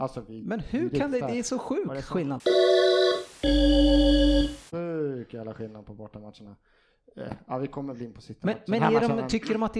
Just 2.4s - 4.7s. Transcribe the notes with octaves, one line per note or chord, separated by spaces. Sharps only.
F#4 B4 D5 E5
G1 D4 C#5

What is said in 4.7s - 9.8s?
sjuk jävla skillnad på bortamatcherna. Eh, Ja, vi kommer bli in på sitta Men, men de, tycker de att det